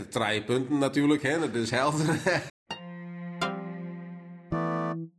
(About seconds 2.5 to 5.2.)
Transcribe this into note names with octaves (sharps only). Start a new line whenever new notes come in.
F3 A#5
G3 C4 F5
E3 A3 B3 D5